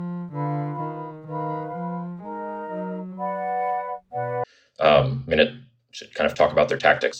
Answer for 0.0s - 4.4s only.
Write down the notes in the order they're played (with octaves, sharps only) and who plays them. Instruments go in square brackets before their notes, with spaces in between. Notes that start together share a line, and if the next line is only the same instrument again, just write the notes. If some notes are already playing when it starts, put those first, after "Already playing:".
Already playing: [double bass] F3
[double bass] D3 [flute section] F4 B4 F5 B5
[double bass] D#3
[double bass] D#3 [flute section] B4 F5 B5
[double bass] F3
[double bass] G#3 [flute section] D#4 A#4 D#5 A#5
[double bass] F#3
[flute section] B4 D5 F#5 B5
[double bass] B2 [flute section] B4 D5 F#5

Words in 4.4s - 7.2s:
Um, I mean, it should kind of talk about their tactics.